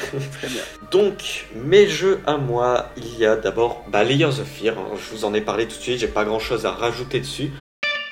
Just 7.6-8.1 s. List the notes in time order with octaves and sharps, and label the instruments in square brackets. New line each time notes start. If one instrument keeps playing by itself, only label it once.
[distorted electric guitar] D5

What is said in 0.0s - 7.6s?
Très bien. Donc, mes jeux à moi, il y a d'abord bah, Layers of Fear. Hein. je vous en ai parlé tout de suite, j'ai pas grand chose à rajouter dessus.